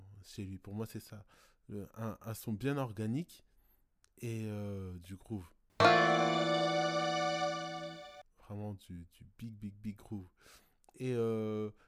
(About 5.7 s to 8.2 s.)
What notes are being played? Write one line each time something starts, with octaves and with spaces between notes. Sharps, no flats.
E3 A3 A#3 C4 F4 D5 F#5 D6